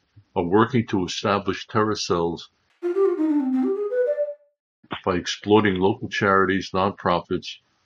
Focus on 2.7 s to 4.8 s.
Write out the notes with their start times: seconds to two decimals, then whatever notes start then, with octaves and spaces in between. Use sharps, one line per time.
2.83 F4
2.95 G4
3.05 F4
3.17 D#4
3.29 D4
3.40 C4
3.52 C4
3.63 G4
3.75 G#4
3.90 B4
4.06 D5